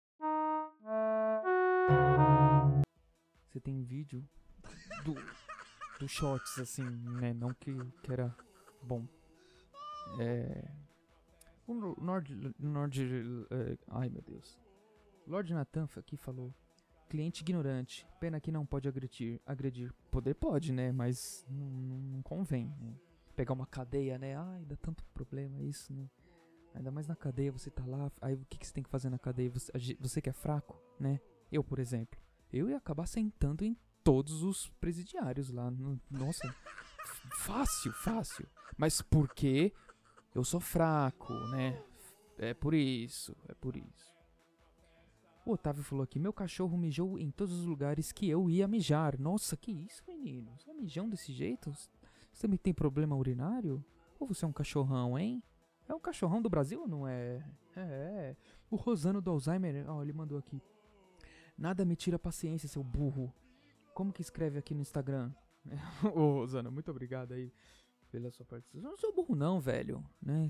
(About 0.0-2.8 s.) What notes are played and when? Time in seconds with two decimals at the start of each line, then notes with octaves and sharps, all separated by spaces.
0.22 D#4
0.82 A3
1.44 F#4
1.88 D2 C#3 F#5
2.17 D#4